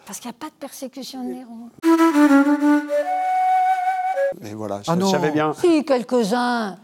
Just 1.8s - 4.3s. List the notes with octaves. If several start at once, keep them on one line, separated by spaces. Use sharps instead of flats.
E4
E4
D4
C#4
D4
D4
D5
F#5
C#5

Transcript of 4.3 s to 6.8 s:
Et voilà, ah je, savais bien. Si, quelques-uns.